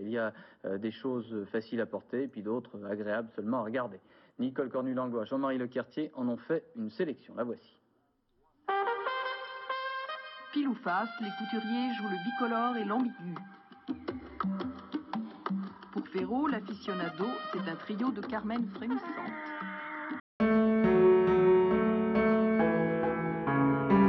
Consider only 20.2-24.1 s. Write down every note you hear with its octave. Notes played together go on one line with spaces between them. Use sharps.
A3
F#3
F#3
A3
A3
E3
E3
C#3
G3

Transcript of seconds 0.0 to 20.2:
Il y a euh, des choses faciles à porter et puis d'autres agréables seulement à regarder. Nicole Cornulangois, Jean-Marie Lequertier en ont fait une sélection. La voici. Pile ou face, les couturiers jouent le bicolore et l'ambigu. Pour Ferro, l'aficionado, c'est un trio de Carmen frémissante.